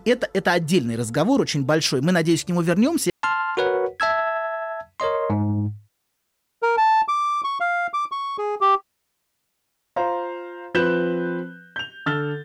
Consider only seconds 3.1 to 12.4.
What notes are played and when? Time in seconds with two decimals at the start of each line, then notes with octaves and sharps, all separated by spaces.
3.23 A5 C6 F6
3.57 F#4 A#4 B4 C#5 F#5
4.00 E5 A5 E6 G#6
5.00 A#4 C#5 D#5 C6
5.30 G#2
6.63 A#4
6.77 A5
7.08 D6
7.44 C#6
7.60 F5
7.94 D6
8.12 C#6
8.38 G#4
8.61 G4
9.96 F4 C5 F5 A#5
10.74 F3 C4 B4 F#6 G6 E7
11.76 G6 F7
12.06 D3 A4 E6 F6 A6 G7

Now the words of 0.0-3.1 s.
это, это отдельный разговор, очень большой. Мы, надеюсь, к нему вернемся.